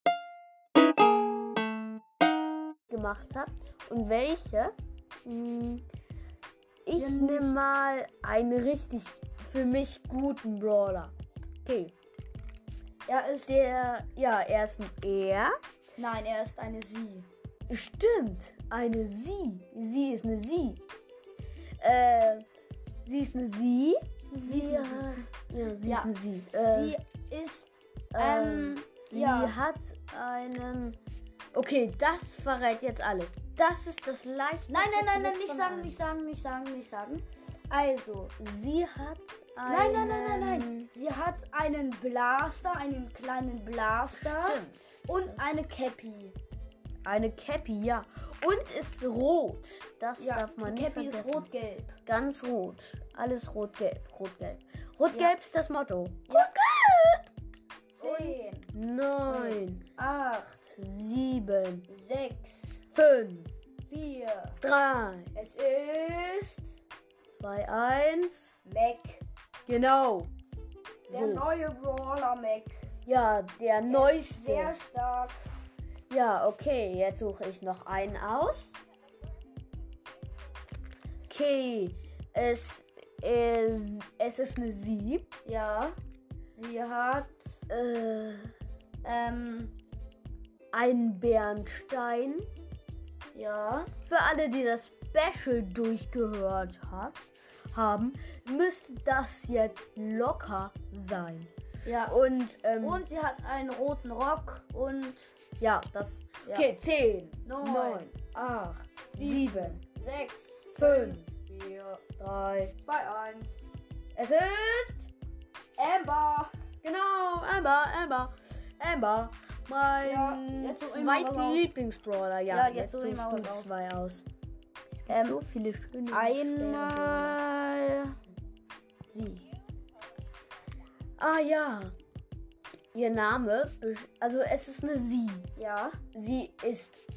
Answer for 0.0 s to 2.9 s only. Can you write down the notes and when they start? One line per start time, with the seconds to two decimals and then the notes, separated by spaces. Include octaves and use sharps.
0.06 F5
0.75 C#4 D#4 E4 B4
0.98 A#3 G#4 A5
1.56 A3
2.21 D#4 F5 F#5